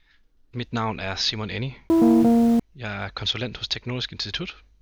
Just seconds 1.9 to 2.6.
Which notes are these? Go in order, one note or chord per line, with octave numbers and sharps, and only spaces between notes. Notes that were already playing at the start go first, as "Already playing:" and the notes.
Already playing: E4
A#3
A#3